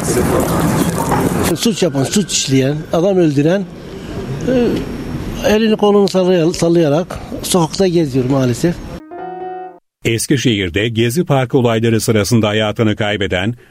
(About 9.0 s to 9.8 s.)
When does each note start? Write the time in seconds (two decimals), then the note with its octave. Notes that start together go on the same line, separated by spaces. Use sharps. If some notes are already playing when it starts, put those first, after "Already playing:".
Already playing: D#4
9.11 F4
9.18 F3 F#4
9.40 F#4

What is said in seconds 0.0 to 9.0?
Suç yapan, suç işleyen, adam öldüren elini kolunu sallayarak sokakta geziyor maalesef.